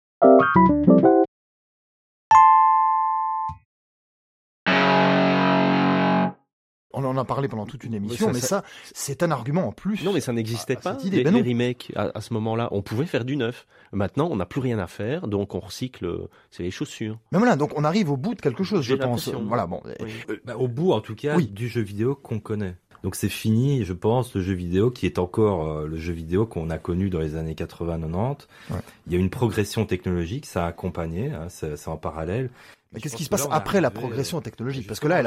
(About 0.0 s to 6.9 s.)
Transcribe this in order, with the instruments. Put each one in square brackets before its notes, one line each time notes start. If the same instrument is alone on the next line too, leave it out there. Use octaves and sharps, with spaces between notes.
[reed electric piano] C4 G4 A#4 D5 E5 F5
C#6 D#6 F6 G6
C2 F#3 E4 B5
D2 D4
F3 G3 C4 E4 A4 D5
E4 G4 C5 F#5
[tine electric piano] A5 C6
[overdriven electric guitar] F#2 C#3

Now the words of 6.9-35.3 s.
On en a parlé pendant toute une émission, ça- mais ça- ça, c'est un argument en plus. Non, mais ça n'existait pas. idée, les, ben les remakes à, à ce moment-là, on pouvait faire du neuf. Maintenant, on n'a plus rien à faire, donc on recycle. euh, C'est les chaussures. Mais voilà, donc on arrive au bout de quelque chose, je J'ai pense. Voilà, bon. Oui. Bah, au bout, en tout cas, Oui. du jeu vidéo qu'on connaît. Donc c'est fini, je pense, le jeu vidéo qui est encore euh, le jeu vidéo qu'on a connu dans les années 80-90. Ouais. Il y a une progression technologique, ça a accompagné, hein, c'est c'est en parallèle. Mais qu'est-ce qui se passe après la progression euh, technologique Parce que là, elle Il